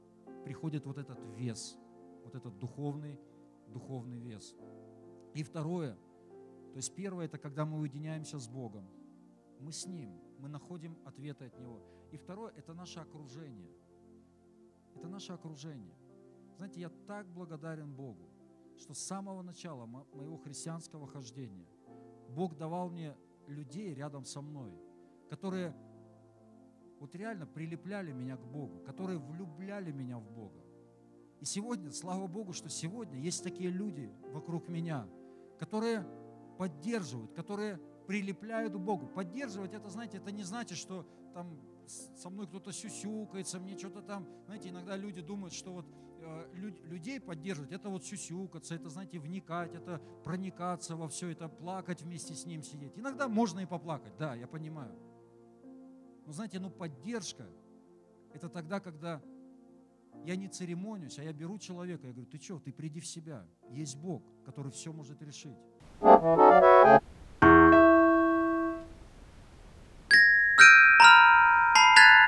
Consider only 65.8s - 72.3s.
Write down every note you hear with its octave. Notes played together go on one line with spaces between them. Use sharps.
G3 A3 A#3 C4 D4 G#4
E3
C#4 D#4 F#4 A4
F#3 D5 F5
F#4 B4 C#5 E5
D2 C#3 A3 G#4 G5 G#5
E2 E4 C#6 G6
E5
G#6 A#6
E6 F6 G6 A#6 D7 D#7
A#5 B5 F6
A5 B5 C7
A5 F#6 G#6 A6 B6 F7